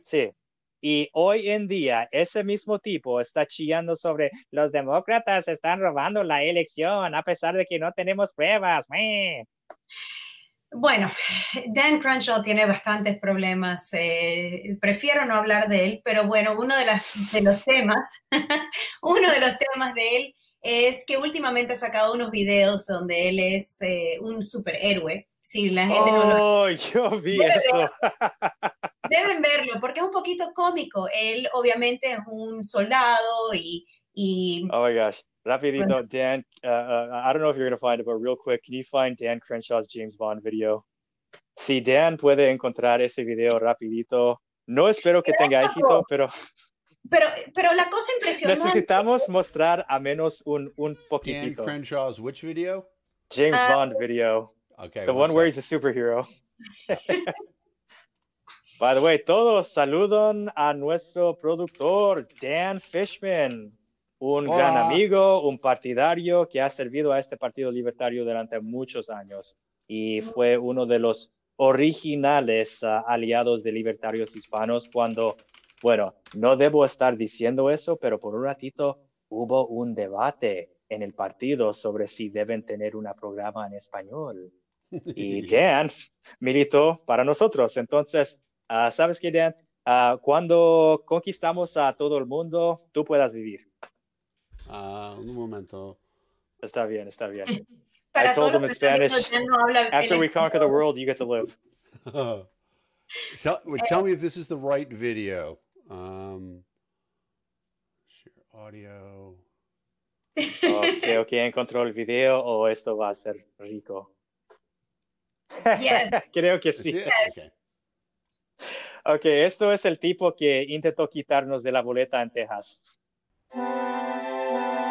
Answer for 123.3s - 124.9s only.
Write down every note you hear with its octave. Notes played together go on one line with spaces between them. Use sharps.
B3 C4 G4 C5 E5 A5
B3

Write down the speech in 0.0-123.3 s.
Sí. Y hoy en día ese mismo tipo está chillando sobre los demócratas están robando la elección a pesar de que no tenemos pruebas. Bueno, Dan Crenshaw tiene bastantes problemas. Eh, prefiero no hablar de él, pero bueno, uno de, de los temas, uno de los temas de él es que últimamente ha sacado unos videos donde él es eh, un superhéroe. Si la gente no lo oh, yo vi eso. deben verlo porque es un poquito cómico. Él obviamente es un soldado y, y oh my gosh. Rapidito, Dan, uh, uh, I don't know if you're going to find it, but real quick, can you find Dan Crenshaw's James Bond video? Si Dan puede encontrar ese video rapidito, no espero que tenga éxito, pero... Pero, pero la cosa impresionante... Necesitamos mostrar a menos un, un poquitito. Dan Crenshaw's which video? James uh, Bond video. Okay. The one where he's a superhero. By the way, todos saludan a nuestro productor, Dan Fishman un gran amigo, un partidario que ha servido a este Partido Libertario durante muchos años y fue uno de los originales ah, aliados de libertarios hispanos cuando, bueno, no debo estar diciendo eso, pero por un ratito hubo un debate en el partido sobre si deben tener un programa en español. Y Dan militó para nosotros. Entonces, ah, ¿sabes qué, Dan? Uh, cuando conquistamos a todo el mundo, tú puedas vivir. Uh, un momento. Está bien, está bien. I told him in Spanish. After we conquer the world, you get to live. tell, tell me if this is the right video. Um, audio. Ok, ok, encontró el video o esto va a ser rico. Yes. Creo que sí. Okay. Ok, esto es el tipo que intentó quitarnos de la boleta en Texas.